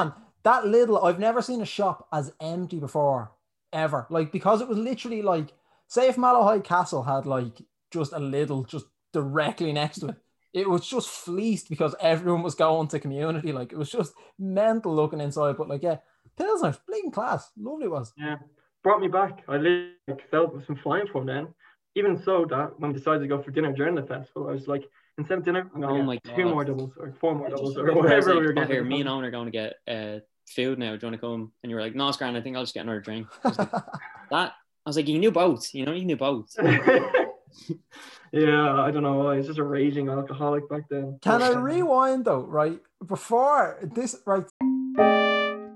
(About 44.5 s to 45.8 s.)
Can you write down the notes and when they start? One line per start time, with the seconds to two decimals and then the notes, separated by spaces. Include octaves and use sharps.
44.61 C4
44.98 A3 G#4 D5 D#5 G5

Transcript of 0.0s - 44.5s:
Man, that little I've never seen a shop as empty before, ever. Like because it was literally like, say if Malahide Castle had like just a little just directly next to it, it was just fleeced because everyone was going to community. Like it was just mental looking inside. But like yeah, Pilsner's bleeding class, lovely it was. Yeah, brought me back. I literally like, felt some flying from then. Even so, that when we decided to go for dinner during the festival, I was like, instead of dinner, I'm Oh gonna my get two God. more doubles or four more doubles or remember I was whatever like, we were oh, getting. here, me and Owen are going to get uh, food now. Do you want to come? And you were like, no, it's grand. I think I'll just get another drink. I like, that. I was like, you knew both. You know, you knew both. yeah, I don't know why. It's just a raging alcoholic back then. Can I rewind though? Right before this, right?